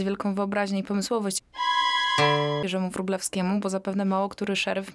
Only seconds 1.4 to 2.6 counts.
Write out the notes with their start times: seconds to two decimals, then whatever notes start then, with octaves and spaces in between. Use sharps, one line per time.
1.57 B5 C6 G#6
2.18 D3